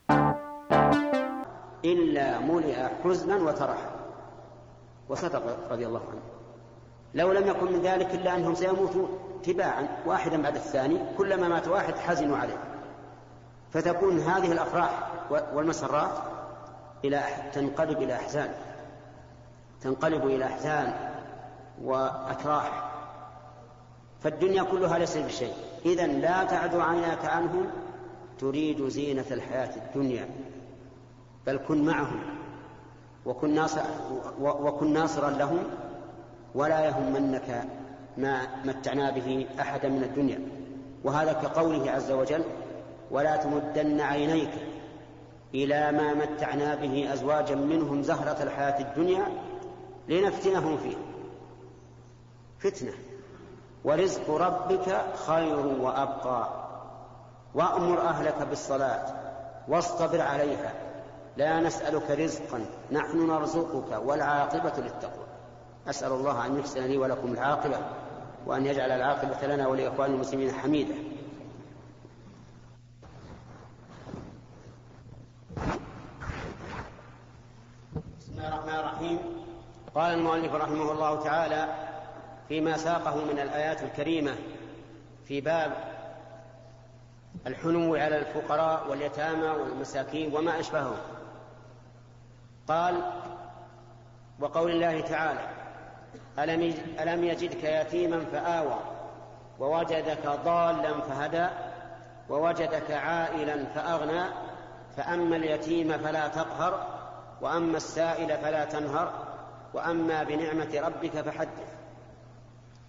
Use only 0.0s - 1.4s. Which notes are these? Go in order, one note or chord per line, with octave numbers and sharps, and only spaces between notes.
D2 D3 C4 D4
D2 D3 C4 E4
D4
C4